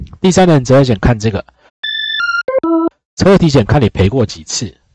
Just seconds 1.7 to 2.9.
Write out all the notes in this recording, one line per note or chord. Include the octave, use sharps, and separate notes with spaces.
A6
F6
C5
E4